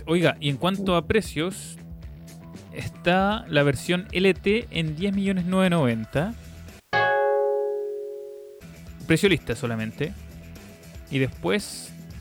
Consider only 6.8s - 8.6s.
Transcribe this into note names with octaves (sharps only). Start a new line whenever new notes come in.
F#4 G#4 C#5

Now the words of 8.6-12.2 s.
Precio lista solamente. Y después,